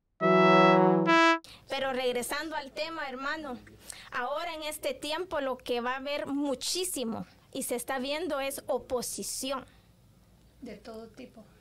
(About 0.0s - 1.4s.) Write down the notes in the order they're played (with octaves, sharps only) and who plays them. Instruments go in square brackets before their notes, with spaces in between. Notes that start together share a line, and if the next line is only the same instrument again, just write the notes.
[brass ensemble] E3 F#3 [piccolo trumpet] E5
[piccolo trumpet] E4